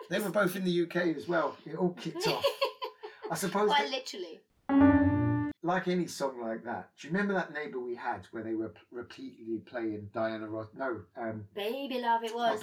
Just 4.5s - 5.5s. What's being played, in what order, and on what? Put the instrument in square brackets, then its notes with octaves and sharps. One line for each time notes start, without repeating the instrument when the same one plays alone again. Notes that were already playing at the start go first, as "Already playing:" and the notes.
[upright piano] C#4
[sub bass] F#2 [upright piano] D4
[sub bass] E2
F#2
A#2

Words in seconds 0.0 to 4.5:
They were both in the UK as well. It all kicked off. I suppose, Quite that, literally.